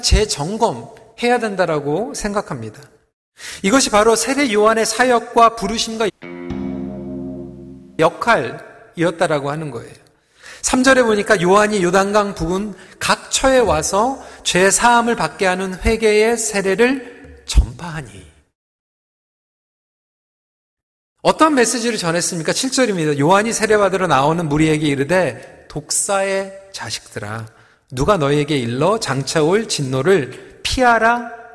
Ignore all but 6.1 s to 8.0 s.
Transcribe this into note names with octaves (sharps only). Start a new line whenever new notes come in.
F2
C2